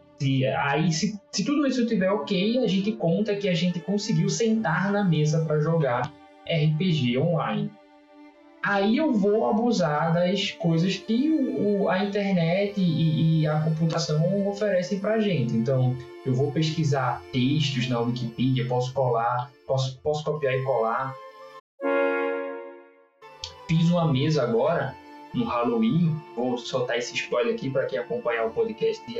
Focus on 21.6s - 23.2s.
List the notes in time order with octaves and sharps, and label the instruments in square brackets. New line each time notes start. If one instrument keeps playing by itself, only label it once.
[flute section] C#4 F4 A#4 C#5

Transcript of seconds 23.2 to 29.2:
Fiz uma mesa agora no Halloween, vou soltar esse spoiler aqui para quem acompanhar o podcast